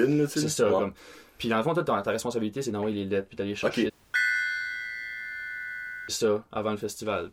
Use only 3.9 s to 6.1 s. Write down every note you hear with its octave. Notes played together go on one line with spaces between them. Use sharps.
F#6 G6 A6 B6 C7